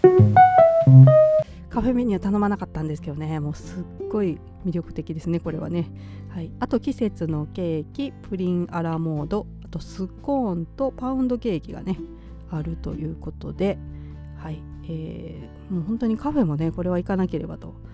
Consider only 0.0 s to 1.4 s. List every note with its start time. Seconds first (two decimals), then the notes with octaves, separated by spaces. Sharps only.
0.04 F#4
0.19 G#2
0.37 F#5
0.58 E5
0.87 C3
1.07 D#5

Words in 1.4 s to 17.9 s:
カフェメニュー頼まなかったんですけどね、もうすっごい魅力的ですね、これはね。はい、あと季節のケーキ、プリンアラモードあ、とスコーンとパウンドケーキがねあるということではい、えー、もう本当にカフェもねこれは行かなければと